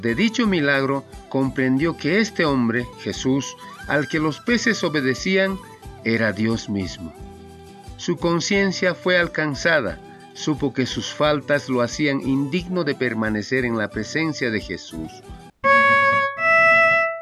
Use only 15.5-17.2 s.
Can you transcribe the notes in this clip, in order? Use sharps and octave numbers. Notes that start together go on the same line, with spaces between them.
C#5
E5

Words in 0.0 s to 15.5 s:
de dicho milagro comprendió que este hombre, Jesús, al que los peces obedecían, era Dios mismo. Su conciencia fue alcanzada, supo que sus faltas lo hacían indigno de permanecer en la presencia de Jesús,